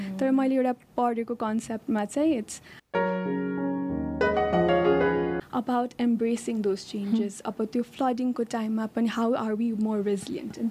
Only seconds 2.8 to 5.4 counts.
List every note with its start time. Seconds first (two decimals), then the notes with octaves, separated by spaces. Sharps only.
2.94 F#3 A#4 C#5
3.25 C#3
3.57 C#4
3.89 D#2
4.21 G#3 B4 D#5
4.37 D#5 F#5
4.52 F3 D#5 F#5
4.68 C#5 F5
4.84 C#4 F4 G#4
5.00 G#4 B4